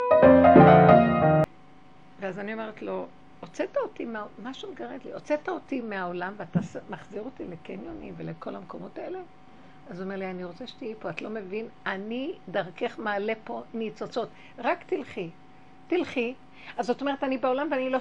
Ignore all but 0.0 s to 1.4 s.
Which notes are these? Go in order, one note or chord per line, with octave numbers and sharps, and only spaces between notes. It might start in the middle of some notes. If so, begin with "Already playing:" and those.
Already playing: B4
D#5
F2 C5 D5
D#5 F5
D3 F3 G5
E5 F#5
D#2 D#5 F5
D#3